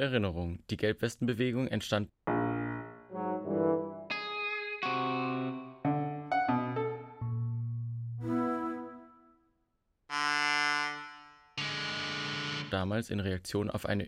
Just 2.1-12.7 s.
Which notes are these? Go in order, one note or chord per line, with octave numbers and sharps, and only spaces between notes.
A#1
G#2 F#3
G2 A#2 D3 E3
G#4
C3 F#4
D3
F#5
B2
A4
A#2
B3 E4
D3
D3 G#3